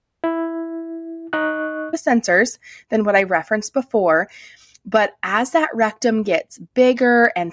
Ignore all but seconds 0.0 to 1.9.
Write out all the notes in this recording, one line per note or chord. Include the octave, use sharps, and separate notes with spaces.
E4
D#4 D#5 C#6 F#6